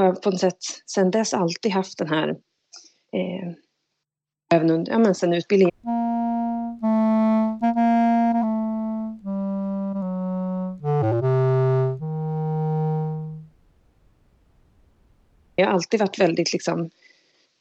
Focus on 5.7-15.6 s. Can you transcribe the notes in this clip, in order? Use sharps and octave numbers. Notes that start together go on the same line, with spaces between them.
A#3
A3
A#3
A#3
A#3
A3
G3
G3
F#3
D3
A2
A#2
C3
D#3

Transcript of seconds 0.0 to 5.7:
jag på något sätt sedan dess alltid haft den här, eh, även under, ja men sen utbildningen,